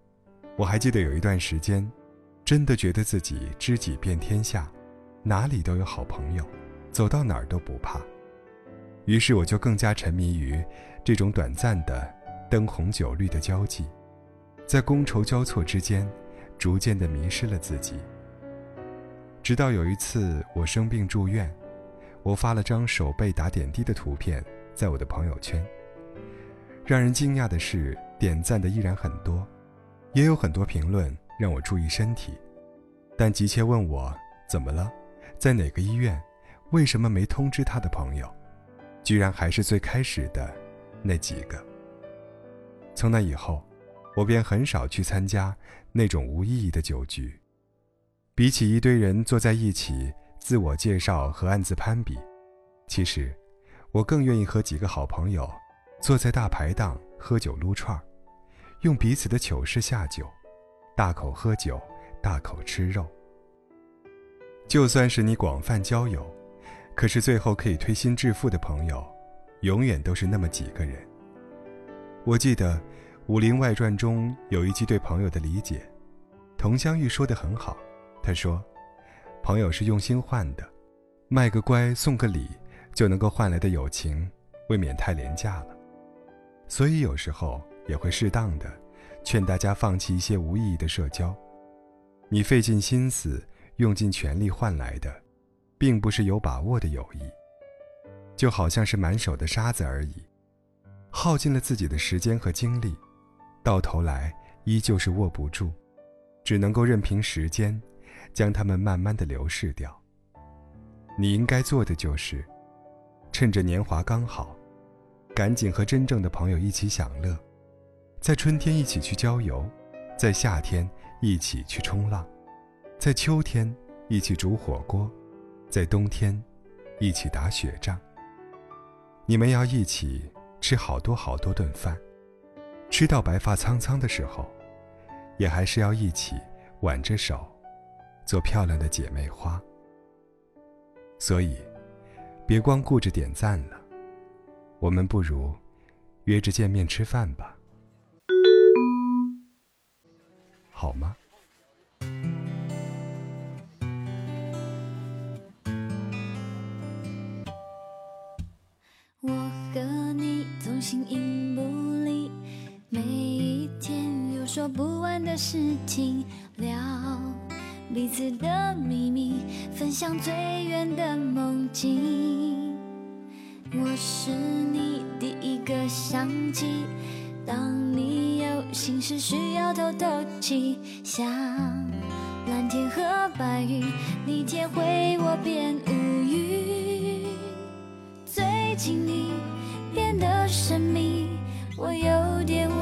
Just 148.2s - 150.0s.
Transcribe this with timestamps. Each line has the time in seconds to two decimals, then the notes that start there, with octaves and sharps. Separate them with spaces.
148.29 F#4
148.44 F#4 A4
148.76 B3